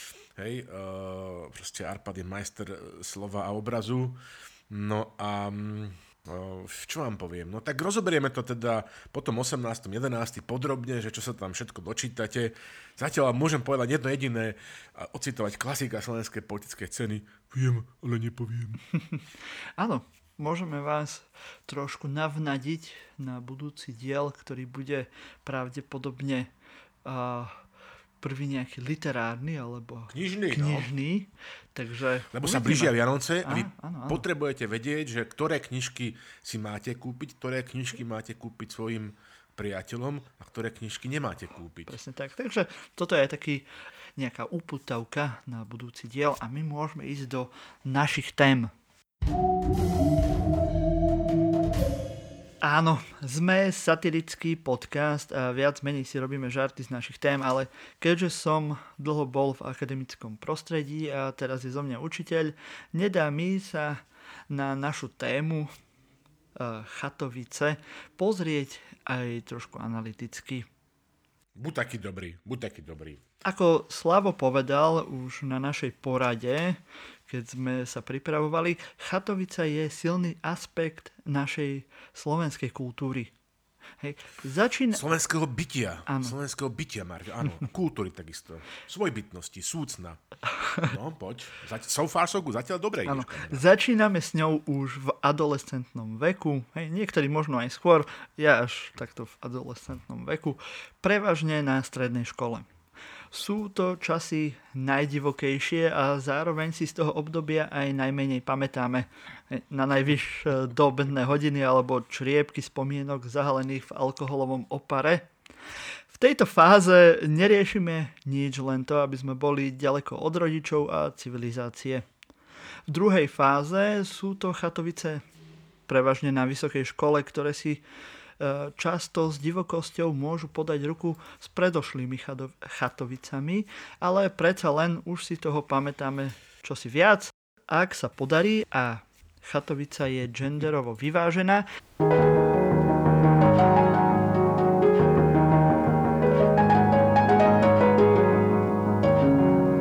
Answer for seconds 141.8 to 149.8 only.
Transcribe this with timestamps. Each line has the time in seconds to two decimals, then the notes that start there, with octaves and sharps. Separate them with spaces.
142.00 D#3 G#4
142.11 B4
142.18 D#2 G#4
142.35 D#3
142.53 F#3
142.71 D#2
142.88 D#3
143.06 D#2
143.23 D#3
143.40 G#2 C#5
143.58 F#3 F#5
143.76 F#3 G#5
143.93 F#3 F#5
144.11 G#2
144.29 F#3
144.34 F#4
144.46 F#3
144.58 F#4
144.64 F#3
144.82 F#3 G#4
144.99 D#2
145.17 D#2
145.34 D#3
145.52 D#3
145.70 D#2
145.87 D#2
146.04 D#2
146.22 G#3 B4
146.31 C#5
146.40 G#3 D#5
146.57 G#2 G#5
146.70 G#5
146.75 G#2 F#5
146.92 G#2 C#5
147.10 G#2
147.16 G#5
147.28 G#3 F#5
147.40 D#5
147.45 G#2
147.62 G#2 C#5
147.80 G#2 B4
147.98 G#2 G#4
148.15 F#3 G#4
148.33 G#2
148.51 G#2
148.68 G#2
148.86 G#2
149.03 D#2 C#5
149.22 C#3
149.38 F#3